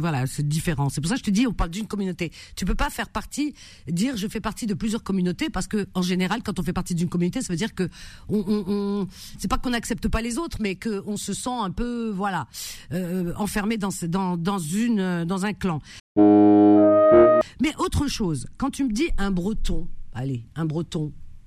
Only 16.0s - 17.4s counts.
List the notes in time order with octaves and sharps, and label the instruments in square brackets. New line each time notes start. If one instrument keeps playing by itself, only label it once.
[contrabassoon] G#2
[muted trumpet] D#5
[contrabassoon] A#2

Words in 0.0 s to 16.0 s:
Voilà, c'est différent. C'est pour ça que je te dis, on parle d'une communauté. Tu peux pas faire partie, dire je fais partie de plusieurs communautés, parce que en général, quand on fait partie d'une communauté, ça veut dire que on, on, on c'est pas qu'on n'accepte pas les autres, mais que on se sent un peu, voilà, euh, enfermé dans dans dans une dans un clan.